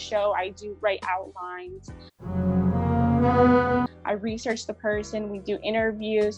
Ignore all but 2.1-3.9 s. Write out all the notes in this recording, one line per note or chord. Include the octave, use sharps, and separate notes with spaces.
F1 F2 C#3 F#3
A#3
B3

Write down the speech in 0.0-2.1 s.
show. I do write outlines,